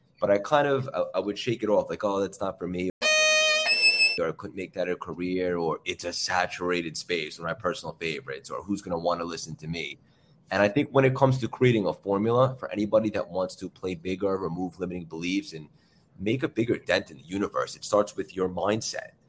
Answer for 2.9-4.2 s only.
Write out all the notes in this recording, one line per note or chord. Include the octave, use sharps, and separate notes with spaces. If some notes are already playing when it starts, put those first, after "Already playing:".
D#5
E7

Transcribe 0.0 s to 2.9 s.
But I kind of I, would shake it off like, oh, that's not for me,